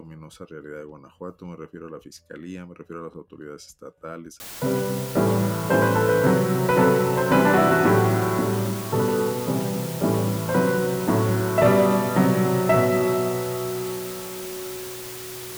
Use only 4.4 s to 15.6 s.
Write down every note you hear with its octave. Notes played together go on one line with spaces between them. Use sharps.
C3 G3 B4
A2 E3 G3
A2 E3 G3 C5
B4
A4
B4
C3 F#3
B4
C3 F#3 A4
C5
C3 E3 G3 B4
D4
F#4
E4
F#4
A2 F#3 G4
A2 G3
B2 G3 A4
B4
A4
C3 E3 G3
A2 E3 G3
C5
C3 F#3 B4
A2 F#3
E5
B2 G3 D5
C3 F#3
B2 F#3 E5